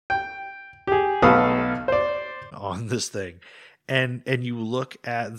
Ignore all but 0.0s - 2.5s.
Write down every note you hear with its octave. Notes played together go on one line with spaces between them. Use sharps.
G5
G4 G#4
B1 A3 A4 B4 F5 D#6
C5 D5